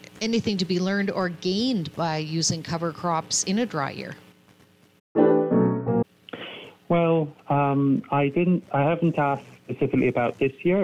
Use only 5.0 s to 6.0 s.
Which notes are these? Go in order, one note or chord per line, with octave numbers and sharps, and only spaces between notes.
E3 A3 D4 G4 B4
B2 F#3 A3 C#4
A#2 F#3 A#3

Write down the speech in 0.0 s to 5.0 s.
anything to be learned or gained by using cover crops in a dry year?